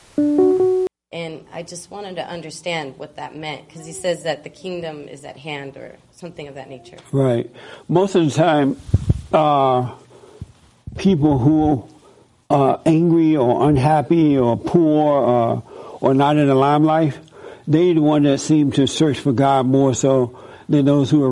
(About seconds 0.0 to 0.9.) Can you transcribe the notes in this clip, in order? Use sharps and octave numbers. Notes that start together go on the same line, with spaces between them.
D4
F#4
F#4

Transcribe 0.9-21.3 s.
And I just wanted to understand what that meant because he says that the kingdom is at hand or something of that nature. Right. Most of the time, uh, people who are angry or unhappy or poor uh, or not in the limelight, they're the one that seem to search for God more so than those who are